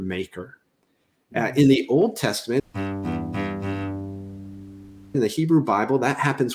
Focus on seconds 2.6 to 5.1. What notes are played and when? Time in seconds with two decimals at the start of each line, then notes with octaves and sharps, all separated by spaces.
2.75 G2
3.04 E2
3.34 G2
3.62 G2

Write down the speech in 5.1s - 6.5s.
in the Hebrew Bible, that happens